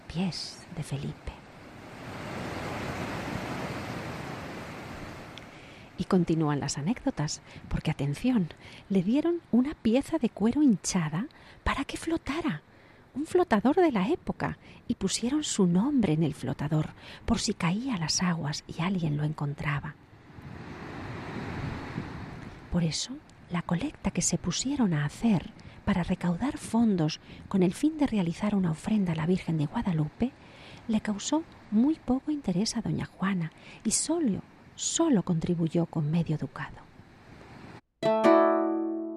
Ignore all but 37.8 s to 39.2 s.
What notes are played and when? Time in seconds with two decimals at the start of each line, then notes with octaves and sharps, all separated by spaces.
38.03 A3 E5
38.24 E4 F#4 D5 D#5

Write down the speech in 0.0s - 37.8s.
pies de Felipe. Y continúan las anécdotas, porque atención, le dieron una pieza de cuero hinchada para que flotara un flotador de la época y pusieron su nombre en el flotador por si caía a las aguas y alguien lo encontraba. Por eso, la colecta que se pusieron a hacer para recaudar fondos con el fin de realizar una ofrenda a la Virgen de Guadalupe le causó muy poco interés a doña Juana y solo, solo contribuyó con medio ducado.